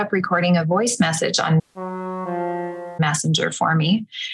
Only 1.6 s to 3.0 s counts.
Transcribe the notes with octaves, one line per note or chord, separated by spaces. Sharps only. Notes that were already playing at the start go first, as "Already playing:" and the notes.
F#3
F3